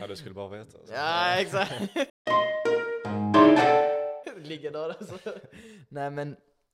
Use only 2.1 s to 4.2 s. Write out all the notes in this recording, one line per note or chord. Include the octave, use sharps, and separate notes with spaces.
D#5 C6
A#4
G#2
D#4 E4 G#4 C#5 D5 C6
A4 C5 D5 F#5 G5 A5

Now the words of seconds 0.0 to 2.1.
Ja, det skulle bara veta. Alltså. Ja, exakt.